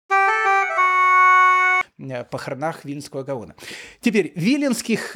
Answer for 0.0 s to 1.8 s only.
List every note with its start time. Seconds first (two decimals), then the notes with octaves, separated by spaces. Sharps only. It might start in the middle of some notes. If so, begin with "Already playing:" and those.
0.11 G4 G5
0.27 A4 A5
0.45 G4 G5
0.62 F#5
0.70 E5
0.77 F#4 F#5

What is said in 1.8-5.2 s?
э, похоронах Вильнюсского Гаона. Теперь, виленских